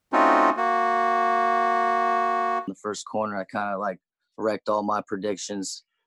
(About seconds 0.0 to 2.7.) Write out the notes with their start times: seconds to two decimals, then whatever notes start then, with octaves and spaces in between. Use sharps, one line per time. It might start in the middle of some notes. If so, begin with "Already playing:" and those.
0.13 A3 C4 C#4 D#4 F4 F#4
0.57 A#3 F#4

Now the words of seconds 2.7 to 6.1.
the first corner. I kind of like wrecked all my predictions.